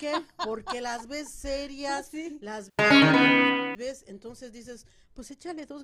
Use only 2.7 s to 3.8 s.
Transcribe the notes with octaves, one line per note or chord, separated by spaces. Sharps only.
G#3
C#4
D#3
B3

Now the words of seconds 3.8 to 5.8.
ves, entonces dices, pues échale dos